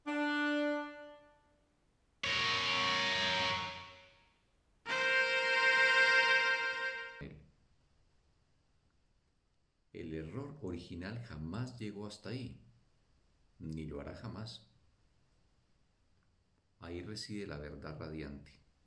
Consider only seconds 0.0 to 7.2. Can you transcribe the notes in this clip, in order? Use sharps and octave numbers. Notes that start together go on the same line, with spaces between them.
D4
A#4 C#5
A#4 C5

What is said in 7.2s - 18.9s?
Él. El error original jamás llegó hasta ahí, ni lo hará jamás. Ahí reside la verdad radiante,